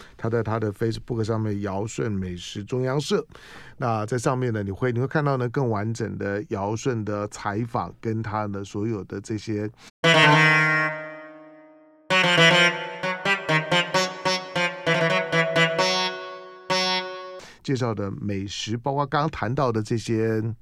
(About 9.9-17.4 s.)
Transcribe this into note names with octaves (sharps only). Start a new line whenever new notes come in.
E3
D#3
D3
D#3
F#3
F3
E3
F3
F#3
G3
D#3
F3
F#3
F#3
F3
E3
F3
E3
F#3
E3
E3
F#3
F#3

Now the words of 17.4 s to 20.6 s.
介绍的美食，包括刚刚谈到的这些，